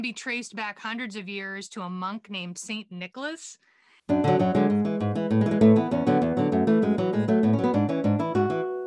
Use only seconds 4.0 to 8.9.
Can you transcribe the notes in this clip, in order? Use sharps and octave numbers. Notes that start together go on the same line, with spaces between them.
F#2 D4
D3 F#3
F#2 F#3
D3 F#3 G#3
G#2
E3
G#2
E3
A2
G#3
E3
G#3
A2 A3
E3 B3
E2 C#4
D3 F#3 B3
E2
D3 F#3
F#2 A3
E3 A3
F#2 G#3
E3 F#3
A2 G#3
F#3 A3
A2 B3
C#4
F#3
B3
G#2 D4
E3 C#4
G#2 D4
E3 E4
G#2 F#4
E3